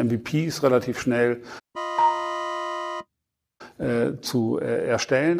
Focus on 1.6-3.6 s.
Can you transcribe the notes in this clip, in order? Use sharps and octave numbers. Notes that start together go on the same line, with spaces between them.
F4 D#5 B5
A#5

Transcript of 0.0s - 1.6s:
MVPs relativ schnell